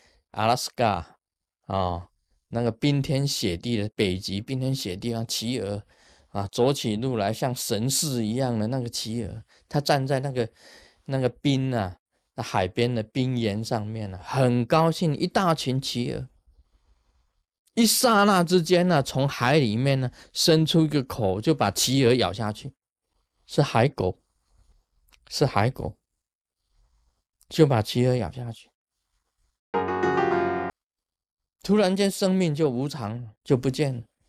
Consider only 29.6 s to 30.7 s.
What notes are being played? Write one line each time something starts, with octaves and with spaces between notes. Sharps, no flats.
F#2 G#4 A#4
F#4 G#4
C#3 F3 F#4 G#4
F4 G4
F#2 F4